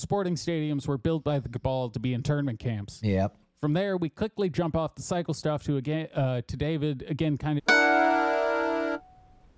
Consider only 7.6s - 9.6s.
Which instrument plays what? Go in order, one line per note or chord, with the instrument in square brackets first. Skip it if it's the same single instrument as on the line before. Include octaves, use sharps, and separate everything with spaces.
[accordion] D4 E4 A#4 [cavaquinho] F#5